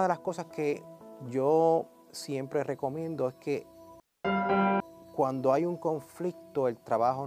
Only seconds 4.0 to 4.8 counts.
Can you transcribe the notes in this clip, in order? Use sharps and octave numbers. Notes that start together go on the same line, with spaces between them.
G3 F5
G3 G5